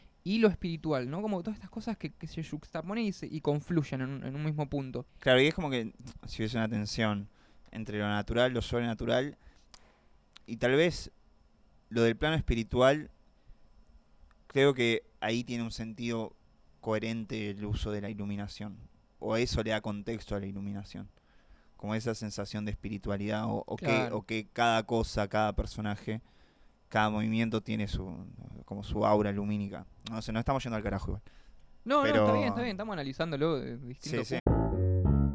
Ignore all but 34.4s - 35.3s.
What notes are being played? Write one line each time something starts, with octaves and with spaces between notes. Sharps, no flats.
A1
F#2
C#2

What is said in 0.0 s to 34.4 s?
y lo espiritual, ¿no? Como todas estas cosas que, se juxtaponen y, y confluyen en un, en un mismo punto. Claro, y es como que si hubiese una tensión entre lo natural, lo sobrenatural, y tal vez lo del plano espiritual, creo que ahí tiene un sentido coherente el uso de la iluminación, o eso le da contexto a la iluminación, como esa sensación de espiritualidad, o, o que, Claro. o que cada cosa, cada personaje, cada movimiento tiene su como su aura lumínica. No sé, no estamos yendo al carajo igual. No, Pero- no, está bien, está bien, estamos analizándolo de distintos Sí, sí.